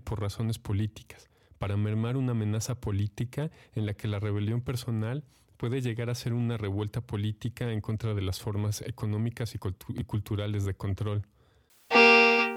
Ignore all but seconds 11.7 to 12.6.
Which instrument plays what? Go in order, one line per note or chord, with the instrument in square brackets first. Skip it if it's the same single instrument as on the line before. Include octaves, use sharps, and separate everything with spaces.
[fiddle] A#3 G4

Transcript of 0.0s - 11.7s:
por razones políticas, para mermar una amenaza política en la que la rebelión personal puede llegar a ser una revuelta política en contra de las formas económicas y, culturales de control.